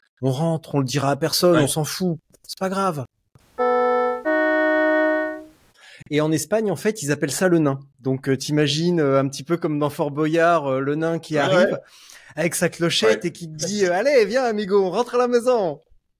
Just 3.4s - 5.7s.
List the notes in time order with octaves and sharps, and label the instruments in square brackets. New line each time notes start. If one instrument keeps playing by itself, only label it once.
[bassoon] B3 [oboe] A4
[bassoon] D#4 [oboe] F#4